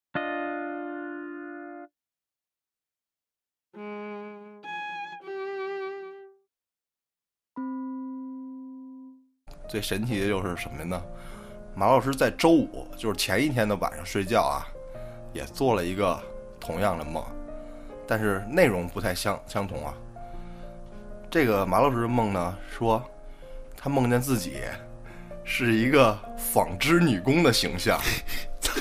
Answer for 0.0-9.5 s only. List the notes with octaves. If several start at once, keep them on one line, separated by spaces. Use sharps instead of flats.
D4 F4 D#5
G#3
G#5
G4
C4 B5